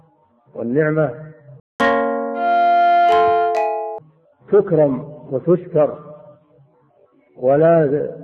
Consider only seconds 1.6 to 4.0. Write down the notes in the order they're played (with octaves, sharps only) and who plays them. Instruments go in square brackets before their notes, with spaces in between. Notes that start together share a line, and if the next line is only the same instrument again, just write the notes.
[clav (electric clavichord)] A#3 C#4 [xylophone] C6 C#6 A#6
[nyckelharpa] F4
[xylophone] A4 G#5 C6
E5 G#5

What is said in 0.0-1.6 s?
والنعمة